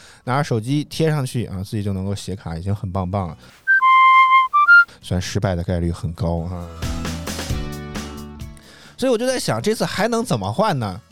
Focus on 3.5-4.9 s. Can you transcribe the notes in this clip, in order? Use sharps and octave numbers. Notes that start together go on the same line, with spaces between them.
G6
C6
D6
F6